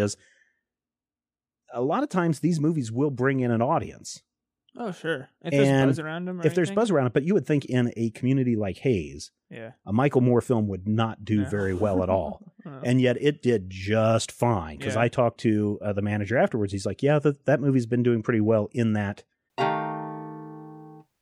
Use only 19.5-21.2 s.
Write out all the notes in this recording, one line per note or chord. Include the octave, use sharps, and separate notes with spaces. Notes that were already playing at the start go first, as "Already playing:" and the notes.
D#3 A3 G4 F5 A#5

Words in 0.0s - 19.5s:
is a lot of times these movies will bring in an audience Oh, sure. If there's And buzz around them. Or if there's buzz around it. But you would think in a community like Hays, Yeah. a Michael Moore film would not do No. very well at all. Uh, and yet it did just fine because Yeah. I talked to uh, the manager afterwards. He's like, "Yeah, that that movie's been doing pretty well in that